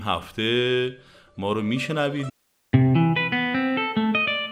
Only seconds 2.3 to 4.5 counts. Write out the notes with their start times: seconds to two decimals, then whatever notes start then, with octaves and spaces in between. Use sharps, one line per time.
2.74 C3
2.95 E3
3.16 B4
3.32 B3
3.54 C4
3.77 A4
3.97 A3
4.15 D#5
4.27 D5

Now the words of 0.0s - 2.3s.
هفته ما رو میشنوید.